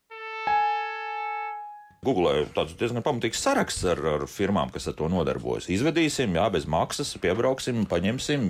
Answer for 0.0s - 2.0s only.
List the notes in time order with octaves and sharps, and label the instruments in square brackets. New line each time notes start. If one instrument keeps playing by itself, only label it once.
[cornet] A4
[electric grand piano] G#5